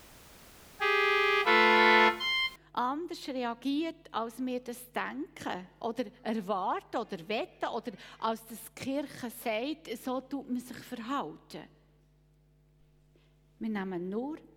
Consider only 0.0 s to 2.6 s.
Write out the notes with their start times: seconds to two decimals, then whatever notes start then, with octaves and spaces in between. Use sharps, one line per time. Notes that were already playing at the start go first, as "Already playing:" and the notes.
0.80 G4 G#4
1.46 A3 F4 A4 B4 E5
2.20 C6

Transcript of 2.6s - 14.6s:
anders reagiert, als wir das denken oder erwarten oder wetten oder als das die Kirche sagt, so tut man sich verhalten. Wir nehmen nur